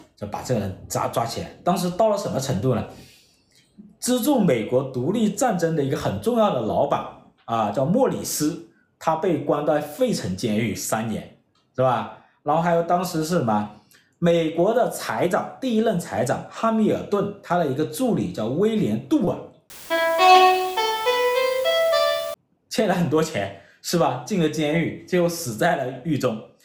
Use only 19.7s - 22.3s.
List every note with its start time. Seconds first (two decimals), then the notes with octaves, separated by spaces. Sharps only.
19.90 E4
20.19 F#4
20.77 A4
21.06 B4
21.35 C5
21.65 E5
21.92 D5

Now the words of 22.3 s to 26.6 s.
欠了很多钱，是吧？进了监狱，最后死在了狱中。